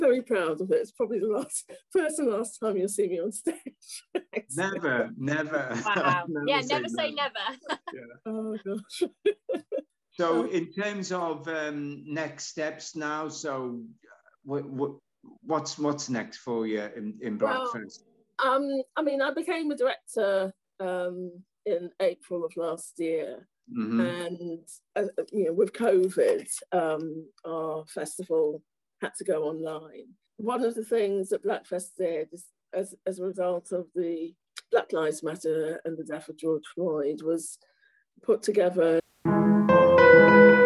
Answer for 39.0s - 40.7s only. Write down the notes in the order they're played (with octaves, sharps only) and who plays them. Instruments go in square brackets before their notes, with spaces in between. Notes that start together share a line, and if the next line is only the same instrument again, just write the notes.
[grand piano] E3 G#3
F2 C5
B4
E3 G#3
B4
B4